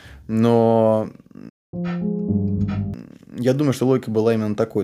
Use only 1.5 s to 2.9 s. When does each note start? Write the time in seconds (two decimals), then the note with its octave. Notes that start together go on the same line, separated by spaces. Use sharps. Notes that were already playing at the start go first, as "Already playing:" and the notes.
1.73 F3
2.01 G#3
2.28 G2
2.57 G#1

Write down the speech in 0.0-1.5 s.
Но